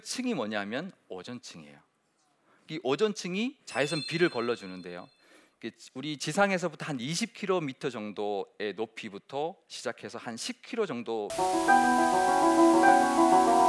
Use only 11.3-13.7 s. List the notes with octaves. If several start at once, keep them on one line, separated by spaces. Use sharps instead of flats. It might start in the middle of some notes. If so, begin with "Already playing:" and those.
Already playing: E5
F#3
E4
B3 G5
B3
E4
F#3
C#4
E4
E4
F#3
C#4 F#5 G5
C#4
E4
F#3
A#3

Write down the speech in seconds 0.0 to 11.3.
층이 뭐냐면 오존층이에요. 이 오존층이 자외선 B를 걸러주는데요. 우리 지상에서부터 한 20km 정도의 높이부터 시작해서 한 10km 정도